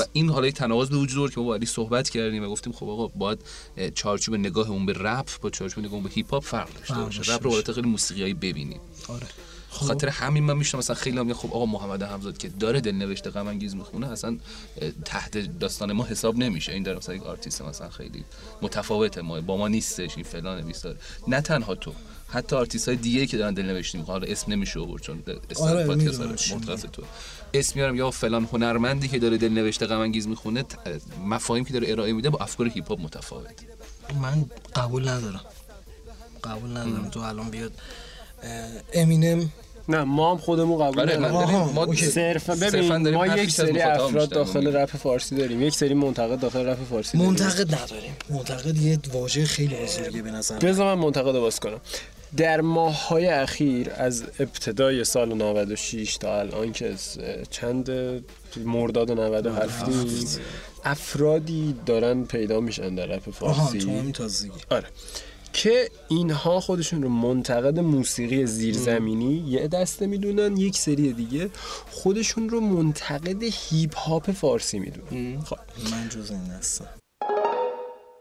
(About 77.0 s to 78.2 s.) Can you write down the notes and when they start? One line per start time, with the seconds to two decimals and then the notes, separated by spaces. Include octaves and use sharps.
77.21 G#5
77.29 G#4
77.37 D#5
77.45 A#5
77.52 B4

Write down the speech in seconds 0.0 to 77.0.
و این حالا تناقض به وجود که ما با صحبت کردیم و گفتیم خب آقا باید چارچوب نگاهمون به رپ با چارچوب نگاهمون به هیپ هاپ فرق داشته باشه. رپ رو خیلی موسیقیایی ببینیم. آره. خاطر همین من میشنم مثلا خیلی هم خب آقا محمد همزاد که داره دل نوشته غم انگیز می‌خونه اصلا تحت داستان ما حساب نمیشه. این در مثلا یک آرتیست مثلا خیلی متفاوته ما با ما نیستش این فلان بیستار نه تنها تو حتی آرتیست های دیگه که دارن دل نوشته حالا اسم نمیشه آورد چون آره تو. اسم میارم یا فلان هنرمندی که داره دل نوشته غم انگیز می‌خونه مفاهیم که داره ارائه میده با افکار هیپ هاپ متفاوت. من قبول ندارم. قبول ندارم. تو الان بیاد امینم. نه ما هم خودمون قبول آره ما صرف ببین ما یک سری افراد داخل رپ فارسی داریم یک سری منتقد داخل رپ فارسی داریم. منتقد نداریم. منتقد یه واژه خیلی بزرگه به نظر بذار من منتقد باز کنم. در ماه های اخیر از ابتدای سال 96 تا الان که چند مرداد 97 افرادی دارن پیدا میشن در رپ فارسی. آها تو آره. که اینها خودشون رو منتقد موسیقی زیرزمینی یه دسته می‌دونن یک سری دیگه خودشون رو منتقد هیپ هاپ فارسی می‌دونن. خب. من جز این دسته